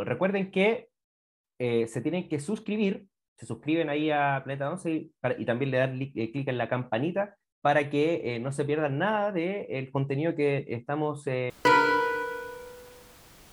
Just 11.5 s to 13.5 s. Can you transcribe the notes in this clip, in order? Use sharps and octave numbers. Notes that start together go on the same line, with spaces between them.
A#4 B4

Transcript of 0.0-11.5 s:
Recuerden que eh, se tienen que suscribir, se suscriben ahí a Planeta 11 y, también le dan clic en la campanita para que no se pierdan nada del contenido que estamos